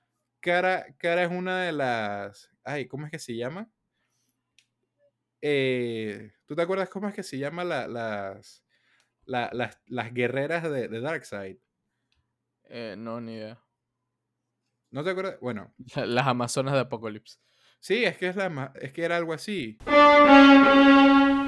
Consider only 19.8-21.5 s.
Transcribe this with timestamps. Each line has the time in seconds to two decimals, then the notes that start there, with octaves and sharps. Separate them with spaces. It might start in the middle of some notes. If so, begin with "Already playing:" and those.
19.91 D4
20.28 C#4
20.65 C#4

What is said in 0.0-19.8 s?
Cara, Cara es una de las. Ay, ¿cómo es que se llama? Eh, ¿Tú te acuerdas cómo es que se llama la- las, la- las, las guerreras de, de Darkseid? Eh, no, ni idea. ¿No te acuerdas? Bueno, Las Amazonas de Apocalipsis. Sí, es que, es la, es que era algo así.